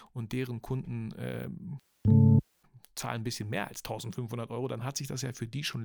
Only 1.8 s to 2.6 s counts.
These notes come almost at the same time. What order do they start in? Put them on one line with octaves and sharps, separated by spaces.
G#2 A3 C#3